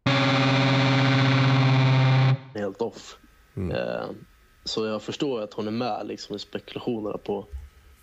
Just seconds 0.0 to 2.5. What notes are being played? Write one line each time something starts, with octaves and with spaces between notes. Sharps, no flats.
C3 C#4